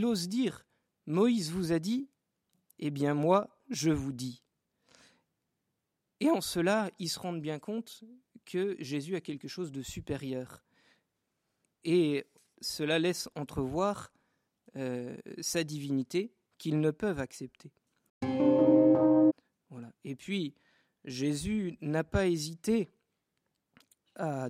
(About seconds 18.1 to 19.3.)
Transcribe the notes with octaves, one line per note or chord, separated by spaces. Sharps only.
C3 C4
D4
D#4
D#4
D#4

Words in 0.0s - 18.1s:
ose dire Moïse vous a dit, eh bien moi, je vous dis. Et en cela, ils se rendent bien compte que Jésus a quelque chose de supérieur. Et cela laisse entrevoir euh, sa divinité, qu'ils ne peuvent accepter.